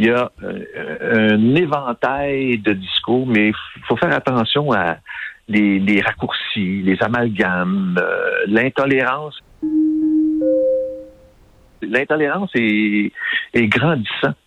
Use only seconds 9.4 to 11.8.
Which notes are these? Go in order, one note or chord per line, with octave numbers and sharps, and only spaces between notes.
D#4
D#4
C5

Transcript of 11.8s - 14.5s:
L'intolérance est, est grandissant.